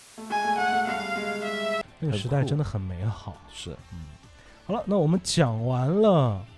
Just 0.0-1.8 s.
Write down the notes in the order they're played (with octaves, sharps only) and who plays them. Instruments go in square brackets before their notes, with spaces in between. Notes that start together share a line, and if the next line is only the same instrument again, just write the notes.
[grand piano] A3
[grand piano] G#3 [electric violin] G#5
[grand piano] A3
[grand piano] A3 [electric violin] F#5
[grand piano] A3
[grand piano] G3 [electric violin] F5
[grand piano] G#3
[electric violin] E5